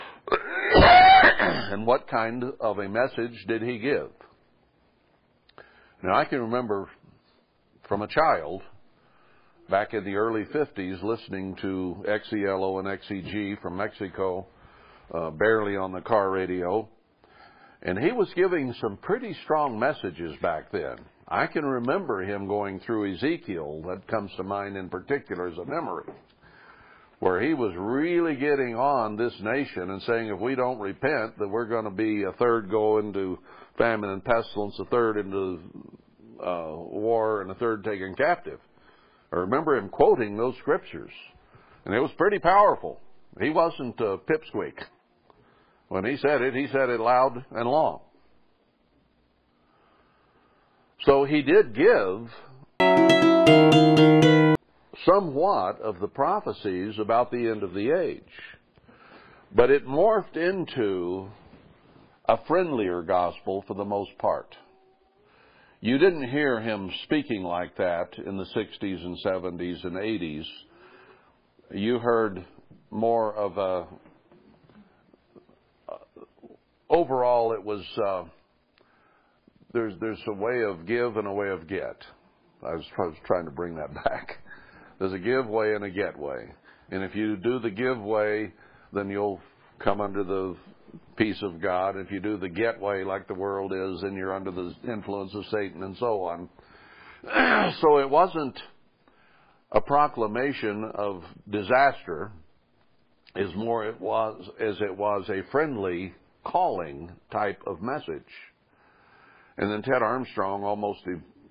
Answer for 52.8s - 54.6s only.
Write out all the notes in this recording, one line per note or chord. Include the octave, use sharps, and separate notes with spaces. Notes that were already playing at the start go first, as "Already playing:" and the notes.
Already playing: F#3 C#4 E5
E4
E5
E4
D#3 F5
D#3 F5
D#3 F5
D#3 B4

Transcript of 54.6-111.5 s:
somewhat of the prophecies about the end of the age. But it morphed into a friendlier gospel for the most part. You didn't hear him speaking like that in the 60s and 70s and 80s. You heard more of a overall, it was uh, there's there's a way of give and a way of get. I was, I was trying to bring that back. There's a give way and a get way, and if you do the give way, then you'll come under the peace of God. If you do the get way like the world is, then you're under the influence of Satan and so on. so it wasn't a proclamation of disaster as more it was as it was a friendly calling type of message. And then Ted Armstrong almost